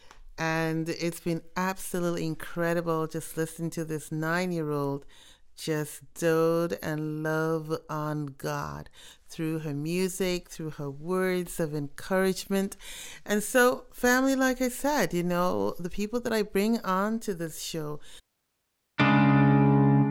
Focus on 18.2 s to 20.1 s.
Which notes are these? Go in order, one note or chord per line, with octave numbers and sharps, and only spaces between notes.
C#3 G#3 D4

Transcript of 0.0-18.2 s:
And it's been absolutely incredible just listening to this nine year old just dote and love on God through her music, through her words of encouragement. And so, family, like I said, you know, the people that I bring on to this show